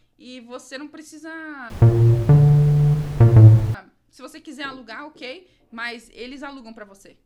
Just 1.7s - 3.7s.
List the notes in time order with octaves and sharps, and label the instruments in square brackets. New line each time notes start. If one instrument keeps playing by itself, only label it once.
[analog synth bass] A#2
D3
A#2
A2